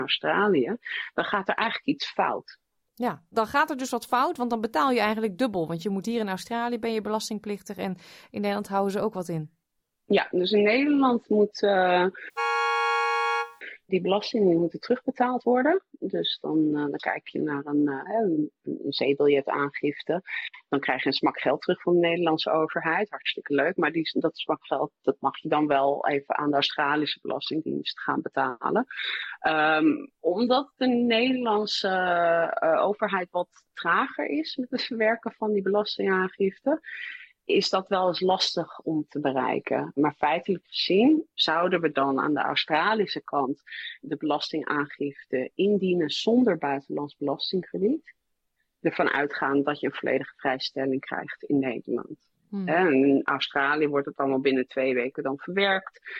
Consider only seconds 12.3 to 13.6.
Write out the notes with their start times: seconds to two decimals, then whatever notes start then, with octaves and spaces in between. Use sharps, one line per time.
12.37 A#4 G#5 C#6 F6